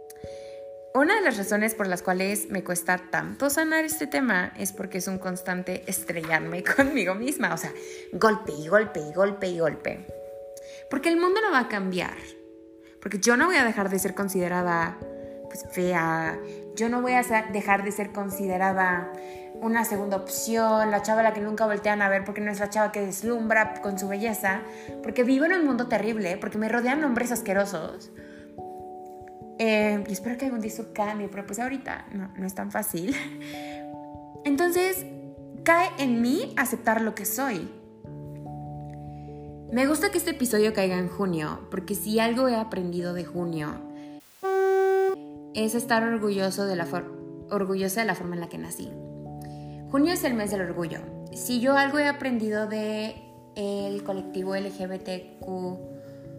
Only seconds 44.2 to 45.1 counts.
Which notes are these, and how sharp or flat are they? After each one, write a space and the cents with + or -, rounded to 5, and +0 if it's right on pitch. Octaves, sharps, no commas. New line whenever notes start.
G4 -40